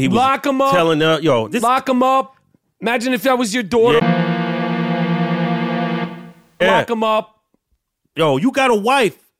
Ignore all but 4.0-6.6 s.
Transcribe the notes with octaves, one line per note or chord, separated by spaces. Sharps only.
E3 F3 A#3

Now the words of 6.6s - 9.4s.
Yeah. Lock him up. yo, you got a wife.